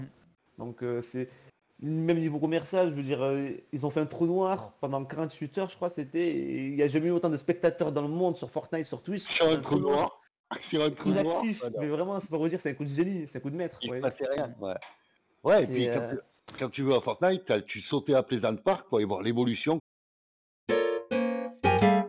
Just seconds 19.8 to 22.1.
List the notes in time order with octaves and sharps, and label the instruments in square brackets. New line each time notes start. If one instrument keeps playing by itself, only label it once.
[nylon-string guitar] F4 A4 A#4 C#5 D5
A#3 C#4 B4 C5
F#2 F3 G4 A#4 G5 G#5
G3 A3 G#4 D5 F5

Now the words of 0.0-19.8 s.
Mhm. Donc euh, c'est même niveau commercial, je veux dire, euh, ils ont fait un trou noir pendant 48 heures, je crois, c'était. et Il n'y a jamais eu autant de spectateurs dans le monde sur Fortnite, sur Twitch. Sur un trou noir. Sur un trou noir. Voilà. mais vraiment, c'est pas vous dire, c'est un coup de génie, c'est un coup de maître. Il ouais. se rien. Ouais, ouais et C'est, puis quand, euh, tu- quand tu joues à Fortnite, tu sautais à Pleasant Park pour y voir l'évolution,